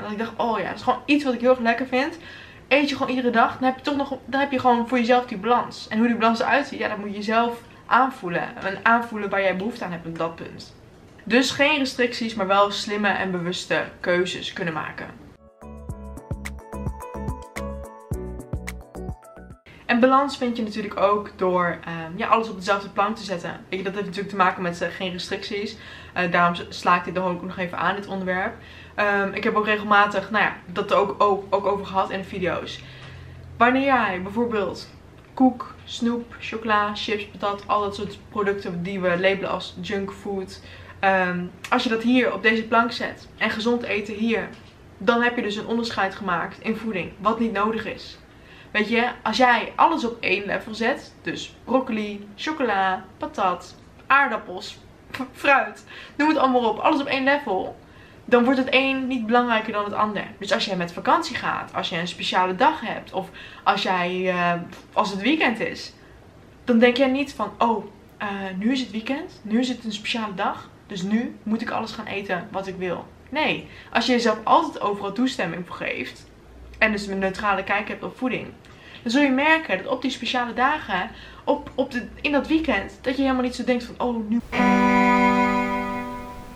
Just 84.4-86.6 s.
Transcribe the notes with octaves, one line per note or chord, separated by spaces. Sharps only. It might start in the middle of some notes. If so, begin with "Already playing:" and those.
G3 B3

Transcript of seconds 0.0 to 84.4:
Dat ik dacht, oh ja, dat is gewoon iets wat ik heel erg lekker vind eet je gewoon iedere dag, dan heb je toch nog, dan heb je gewoon voor jezelf die balans. En hoe die balans eruit ziet, ja, dat moet je zelf aanvoelen. En aanvoelen waar jij behoefte aan hebt op dat punt. Dus geen restricties, maar wel slimme en bewuste keuzes kunnen maken. En balans vind je natuurlijk ook door um, ja, alles op dezelfde plank te zetten. Dat heeft natuurlijk te maken met uh, geen restricties. Uh, daarom sla ik dit er ook nog even aan, dit onderwerp. Um, ik heb ook regelmatig, nou ja, dat ook, ook, ook over gehad in de video's. Wanneer jij bijvoorbeeld koek, snoep, chocola, chips, patat, al dat soort producten die we labelen als junkfood. Um, als je dat hier op deze plank zet en gezond eten hier, dan heb je dus een onderscheid gemaakt in voeding, wat niet nodig is. Weet je, als jij alles op één level zet, dus broccoli, chocola, patat, aardappels, fruit, noem het allemaal op, alles op één level, dan wordt het een niet belangrijker dan het ander. Dus als jij met vakantie gaat, als je een speciale dag hebt, of als jij, uh, als het weekend is, dan denk jij niet van, oh, uh, nu is het weekend, nu is het een speciale dag, dus nu moet ik alles gaan eten wat ik wil. Nee, als je jezelf altijd overal toestemming voor geeft, en dus een neutrale kijk hebt op voeding, dan zul je merken dat op die speciale dagen, op, op de, in dat weekend, dat je helemaal niet zo denkt van, oh, nu